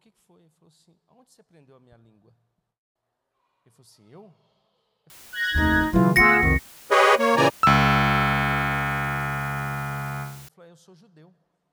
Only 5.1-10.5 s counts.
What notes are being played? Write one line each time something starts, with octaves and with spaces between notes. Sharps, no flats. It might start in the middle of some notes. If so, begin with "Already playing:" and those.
F#6 G#6 A#6
F1 D#2 D#4
C#3 E3 F#3 F4
D2 B3 F4 G#4 F#5 E6 A#6 C#7
C2 F2 D#3
G4 G#4 B4 C#5 D#5
A#3 C#5
A#2 C#3 E3 D5 G#5 A#5
C#2 E6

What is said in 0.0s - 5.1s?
O que foi? Ele falou assim: Aonde você prendeu a minha língua? Ele falou assim: Eu? Ele